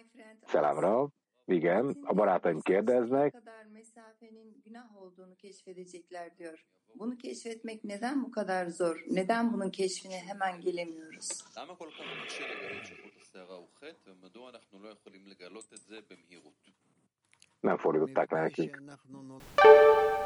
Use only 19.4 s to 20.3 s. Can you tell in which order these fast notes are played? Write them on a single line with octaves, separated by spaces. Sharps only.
D5 G5 A4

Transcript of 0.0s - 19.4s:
Szelámra. Igen, a barátaim kérdeznek. Bunu keşfetmek neden bu kadar zor? Neden bunun keşfine hemen gelemiyoruz? Nem fordították le nekünk.